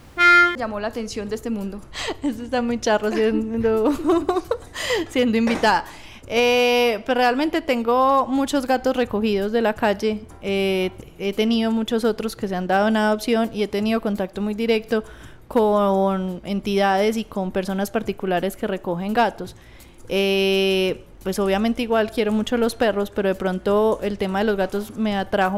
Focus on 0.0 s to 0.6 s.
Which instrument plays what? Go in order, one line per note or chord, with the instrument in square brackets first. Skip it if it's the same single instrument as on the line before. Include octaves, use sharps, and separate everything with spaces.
[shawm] F4